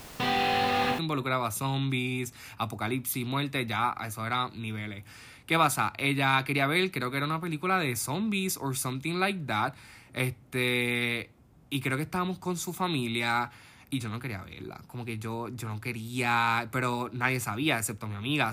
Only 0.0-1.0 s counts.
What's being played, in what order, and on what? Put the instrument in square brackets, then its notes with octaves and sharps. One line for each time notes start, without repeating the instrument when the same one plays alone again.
[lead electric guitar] B3 G4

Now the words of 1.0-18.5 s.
involucraba zombies, apocalipsis, muerte, ya eso era niveles. ¿Qué pasa? Ella quería ver, creo que era una película de zombies or something like that. Este, y creo que estábamos con su familia y yo no quería verla. Como que yo, yo no quería, pero nadie sabía, excepto mi amiga.